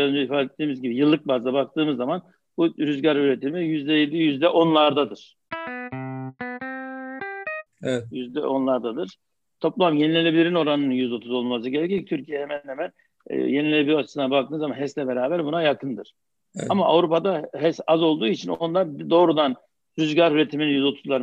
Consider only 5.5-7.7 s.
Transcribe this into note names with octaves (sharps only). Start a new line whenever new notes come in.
E4
B3
C3
B3
C4
G4
D#5